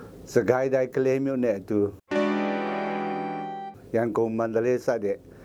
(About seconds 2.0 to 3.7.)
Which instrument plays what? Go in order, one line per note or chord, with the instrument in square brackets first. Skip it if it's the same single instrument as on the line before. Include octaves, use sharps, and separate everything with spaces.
[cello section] E3 G#3 C#4 [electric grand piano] D4 D5 [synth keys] F#4 [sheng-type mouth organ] G4 G5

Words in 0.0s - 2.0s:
စကိုင်းတိုင်းကလေးမြို့နဲ့အတူ